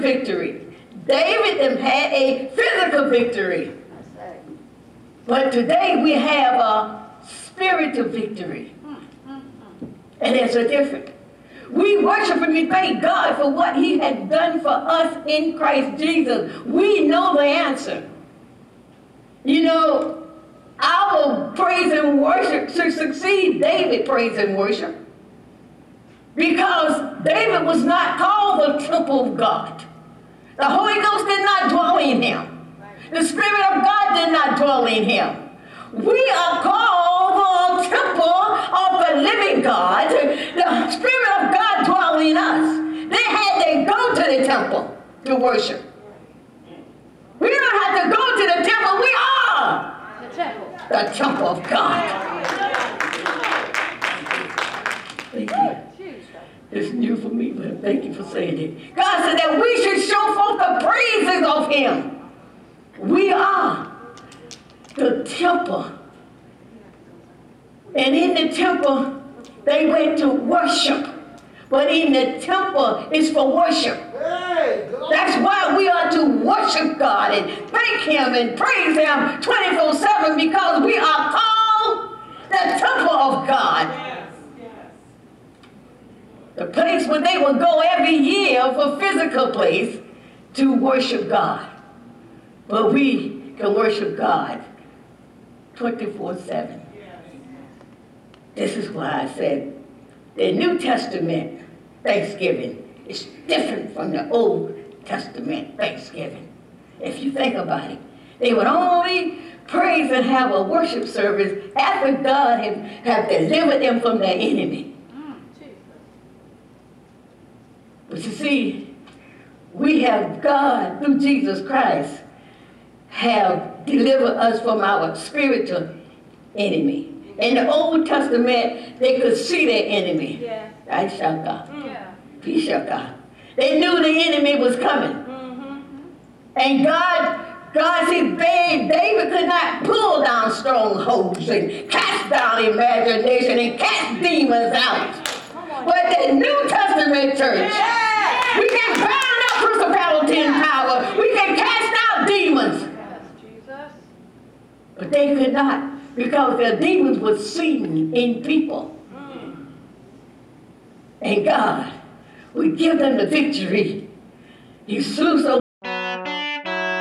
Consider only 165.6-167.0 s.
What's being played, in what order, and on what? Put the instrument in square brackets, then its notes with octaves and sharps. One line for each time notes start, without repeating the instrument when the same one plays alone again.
[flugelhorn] F#3 [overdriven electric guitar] B3
[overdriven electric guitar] D4
[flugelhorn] F#3 [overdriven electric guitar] E4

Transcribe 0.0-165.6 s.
victory. David had a physical victory. But today we have a spiritual victory. And there's a difference. We worship and we thank God for what he had done for us in Christ Jesus. We know the answer. You know, our praise and worship to succeed, David praise and worship. Because David was not called the temple of God. The Holy Ghost did not dwell in him. The Spirit of God did not dwell in him. We are called the temple of the living God. The Spirit of God dwells in us. They had to go to the temple to worship. We don't have to go to the temple. We are the temple, the temple of God. Thank you. It's new for me, but thank you for saying it. God said that we should show forth the praises of Him. We are the temple. And in the temple, they went to worship. But in the temple, it's for worship. That's why we are to worship God and thank Him and praise Him 24 7 because we are called the temple of God. Yes, yes. The place where they would go every year for physical place to worship God. But we can worship God 24 7. This is why I said the New Testament Thanksgiving is different from the Old Testament Thanksgiving. If you think about it, they would only praise and have a worship service after God had, delivered them from their enemy. But you see, we have God through Jesus Christ have delivered us from our spiritual enemy. In the Old Testament, they could see their enemy. Yeah. Aishaka. Yeah. Pishaka. They knew the enemy was coming. Mm -hmm. And God, God said, David could not pull down strongholds and cast down imagination and cast demons out. But the New Testament church, yeah. we can bound up principality and power. We can cast out demons. Yes, But they could not because their demons were seen in people. And God would give them the victory. He slew so